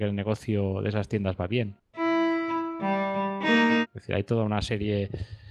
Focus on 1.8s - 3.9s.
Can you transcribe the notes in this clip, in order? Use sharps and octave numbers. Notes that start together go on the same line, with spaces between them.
E4
G3
A#3 D#4